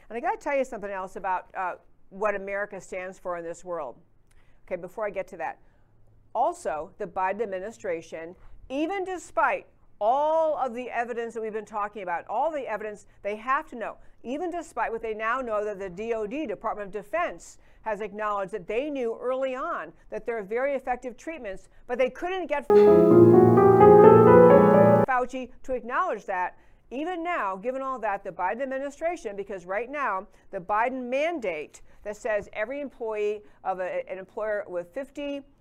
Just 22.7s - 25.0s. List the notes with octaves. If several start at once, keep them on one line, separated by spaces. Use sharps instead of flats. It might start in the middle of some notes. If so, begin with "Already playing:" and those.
Already playing: G#3 G#4
F3 E4
A#2 F4
A#2 F#4
A#2 G4
F3 G#4
A#2 A4
F3 B4
G#3 C#5
A#2 D5